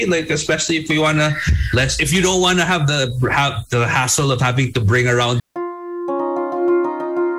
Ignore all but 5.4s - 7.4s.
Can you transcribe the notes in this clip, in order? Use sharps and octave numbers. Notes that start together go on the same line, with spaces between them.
F4
C#4
D#4
F4
F4
F4
D#4
D#4
F4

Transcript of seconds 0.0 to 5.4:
Like especially if we wanna less, if you don't wanna have the have the hassle of having to bring around